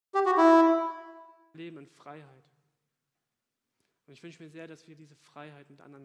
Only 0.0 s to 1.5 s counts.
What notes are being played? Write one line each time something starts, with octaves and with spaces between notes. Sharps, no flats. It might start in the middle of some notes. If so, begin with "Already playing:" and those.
G4
F#4
E4